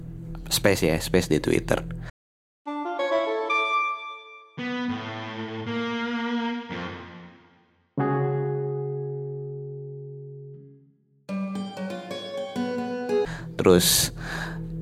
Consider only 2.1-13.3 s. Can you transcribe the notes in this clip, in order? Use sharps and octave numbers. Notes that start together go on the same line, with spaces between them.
D4
F4
C#5
E4
A4
D6
B3
A2
A#3
F2 F3
C#3 G#3 C#4 F#4 G#4
G3
G5
F#3
F4
C#5
G5
B3
B3
G#4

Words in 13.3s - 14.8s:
Terus